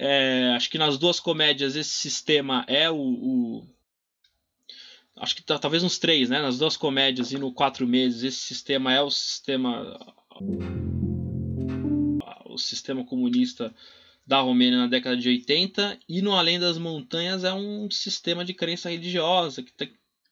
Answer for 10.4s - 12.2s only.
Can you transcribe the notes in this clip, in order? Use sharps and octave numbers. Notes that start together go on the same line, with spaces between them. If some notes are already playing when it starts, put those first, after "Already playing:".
Already playing: G2
F2
F1
F3
F1
C3
D4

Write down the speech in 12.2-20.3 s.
o sistema comunista da Romênia na década de 80 e no Além das Montanhas é um sistema de crença religiosa que tem,